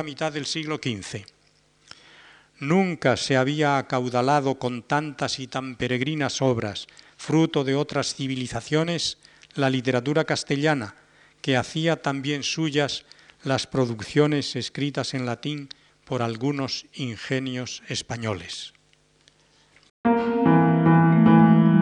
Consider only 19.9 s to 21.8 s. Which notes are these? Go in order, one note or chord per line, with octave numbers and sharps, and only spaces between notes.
A#3 B3
C4
E3
E3 B3
A3
E3
G#3
G3